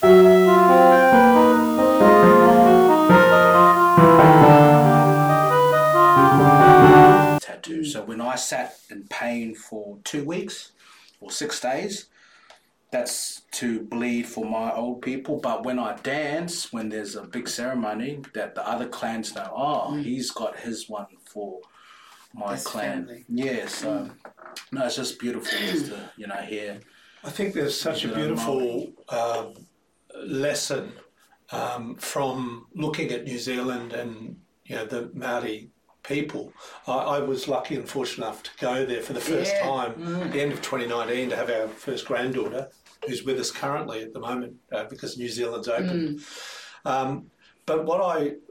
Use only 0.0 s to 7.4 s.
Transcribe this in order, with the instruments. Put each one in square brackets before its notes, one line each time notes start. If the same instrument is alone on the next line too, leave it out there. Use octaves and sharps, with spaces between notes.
[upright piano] F#3 [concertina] E5
[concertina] E5
F4
C4
G5
[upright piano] A#3 [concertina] B4
[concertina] D#4
D#4
[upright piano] C4 [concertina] D#5
[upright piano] G#3 [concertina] F4
[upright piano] F3 [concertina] A#3
[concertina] A#3
F#4
D#4
[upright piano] F3 [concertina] A#4
[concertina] D#5
F4
F4
[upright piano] E3 [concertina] E4
[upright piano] D#3 [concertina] A4
[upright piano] D3 [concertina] D4
[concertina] A#3
G4
G4
D#5
B4
D#5
F4
[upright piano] C#3 [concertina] G4
[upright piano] C#3
[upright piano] D3 [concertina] G4
[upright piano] D#3 [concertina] F#4
[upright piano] D3 [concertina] D4
[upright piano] G3 [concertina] G4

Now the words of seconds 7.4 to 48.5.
tattoo. Mm. So when I sat in pain for two weeks or six days, that's to bleed for my old people. But when I dance, when there's a big ceremony, that the other clans know, oh, he's got his one for my His clan. family. Yeah, so no, it's just beautiful just to you know hear. I think there's such a beautiful um, lesson um, from looking at New Zealand and you know the Maori people. I, I was lucky and fortunate enough to go there for the first Yeah. time at the end of 2019 to have our first granddaughter, who's with us currently at the moment uh, because New Zealand's open. Um, but what I